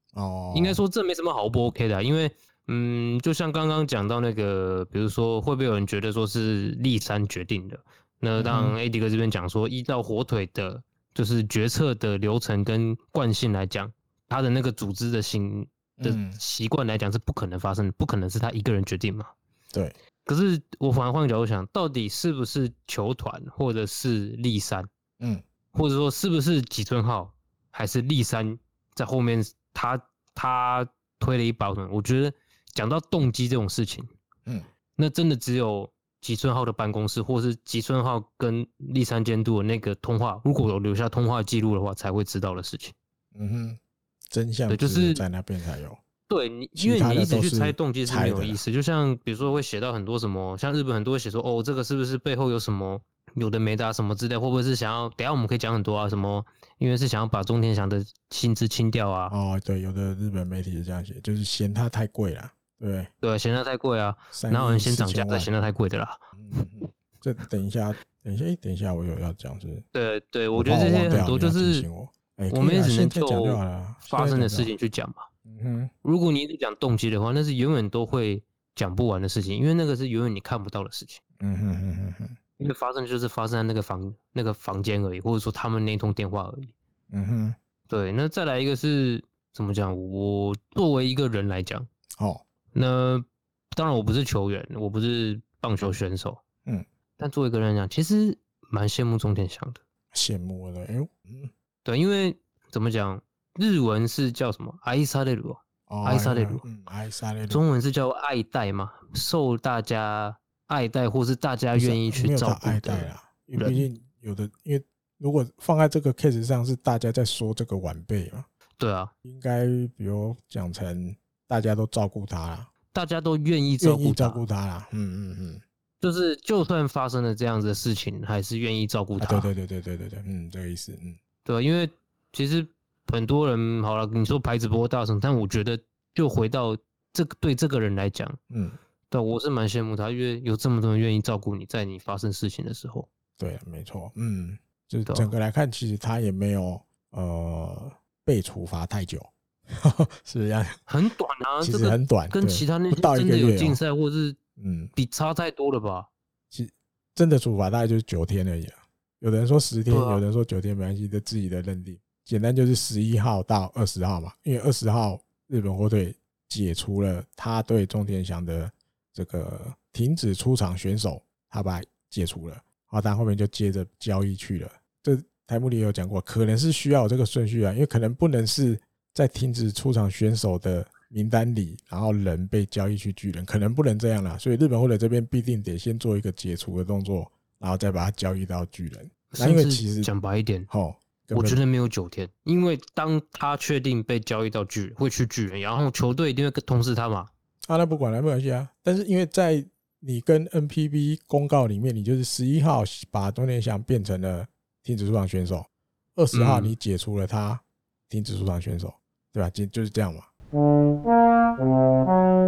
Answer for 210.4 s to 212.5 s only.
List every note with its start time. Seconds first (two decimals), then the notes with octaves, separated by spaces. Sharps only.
210.53 D3
211.06 A#3
211.59 C3
212.06 F#3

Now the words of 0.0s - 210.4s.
哦。应该说这没什么好不 OK 的，因为 嗯，就像刚刚讲到那个，比如说会不会有人觉得说是立山决定的？那当 AD 哥这边讲说，依照火腿的，就是决策的流程跟惯性来讲。他的那个组织的行的习惯来讲是不可能发生的，不可能是他一个人决定嘛？对。可是我反而换个角度想，到底是不是球团，或者是立山，嗯，或者说是不是吉村浩，还是立山在后面他他推了一把？我觉得讲到动机这种事情，嗯，那真的只有吉村浩的办公室，或是吉村浩跟立山监督的那个通话，如果有留下通话记录的话，才会知道的事情。嗯哼。真相对，就是在那边才有。对你，因为你一直去猜动机是没有意思。就像比如说会写到很多什么，像日本很多会写说，哦，这个是不是背后有什么有的没的什么之类，会不会是想要？等下我们可以讲很多啊，什么因为是想要把中田翔的薪资清掉啊？哦，对，有的日本媒体是这样写，就是嫌它太贵了。对对，嫌它太贵啊，哪有人先涨价再嫌它太贵的啦？嗯，这等一下，等一下，等一下，我有要讲是。对对，我觉得这些很多就是。我们也只能就发生的事情去讲嘛。嗯哼，如果你一直讲动机的话，那是永远都会讲不完的事情，因为那个是永远你看不到的事情。嗯哼哼哼哼，因为发生就是发生在那个房那个房间而已，或者说他们那通电话而已。嗯哼，对。那再来一个是怎么讲？我作为一个人来讲，哦，那当然我不是球员，我不是棒球选手，嗯，但作为一个人来讲，其实蛮羡慕中田翔的。羡慕了，哎呦，嗯，对，因为怎么讲？日文是叫什么？爱される，爱される，嗯，爱される。中文是叫爱戴吗？受大家 爱戴，或是大家愿意去照顾的人。因为毕竟有的，因为 如果放在这个 case 上，是大家在说这个晚辈嘛。对啊，应该比如讲成大家都照顾他啦，大家都愿意照顾照顾他啦。嗯嗯嗯，就是就算发生了这样子的事情，还是愿意照顾他。对对对对对对对，嗯，这个意思，嗯，对，因为其实。很多人好了，你说牌子不够大声，但我觉得就回到这个对这个人来讲，嗯，对，我是蛮羡慕他，因为有这么多人愿意照顾你，在你发生事情的时候。对，没错，嗯，就是整个来看，其实他也没有呃被处罚太久，是 不是这样？很短啊，其实很短，跟其他那些真的有竞赛或是嗯比差太多了吧？其实真的处罚大概就是九天而已啊，有的人说十天，有的人说九天，没关系，这自己的认定。简单就是十一号到二十号嘛，因为二十号日本火腿解除了他对中田翔的这个停止出场选手，他把他解除了，好，但后面就接着交易去了。这台目里有讲过，可能是需要这个顺序啊，因为可能不能是在停止出场选手的名单里，然后人被交易去巨人，可能不能这样啦。所以日本或者这边必定得先做一个解除的动作，然后再把它交易到巨人。那因为其实讲白一点，哦。我觉得没有九天，因为当他确定被交易到巨人，会去巨人，然后球队一定会通知他嘛。啊，那不管了，没关系啊。但是因为在 你跟 NPB 公告里面，你就是十一号把中田翔变成了 停止出场选手，二十号你解除了他停止出场选手，对吧？就就是这样嘛。